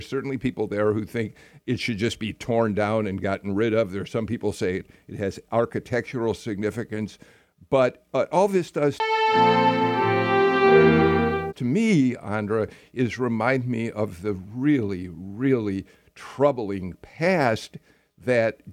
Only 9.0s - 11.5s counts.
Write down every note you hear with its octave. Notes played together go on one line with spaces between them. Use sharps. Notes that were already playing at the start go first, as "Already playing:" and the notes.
Already playing: A4
A#2 F3 C4
A2 F3 C4 G4
F2 E3 A#3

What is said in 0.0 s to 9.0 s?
are certainly people there who think it should just be torn down and gotten rid of. There are some people say it, it has architectural significance. But uh, all this does